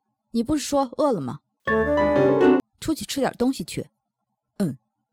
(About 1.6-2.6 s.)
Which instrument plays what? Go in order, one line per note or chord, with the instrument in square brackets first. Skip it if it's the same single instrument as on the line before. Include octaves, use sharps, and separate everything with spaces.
[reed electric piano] D#2 A6 [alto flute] A3 [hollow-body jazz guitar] C#5
[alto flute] D4
[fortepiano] G#3 B5
[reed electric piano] C#3 G4 [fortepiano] G3 C#4
[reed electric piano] A4 A#4 C5
[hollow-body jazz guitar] C4 D4 F#4